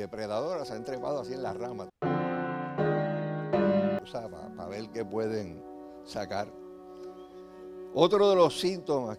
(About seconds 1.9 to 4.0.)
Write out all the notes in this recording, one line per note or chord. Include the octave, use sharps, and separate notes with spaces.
D3 F3 C4
D#3 G#3 D4 F4
G#2 G3 D4 F4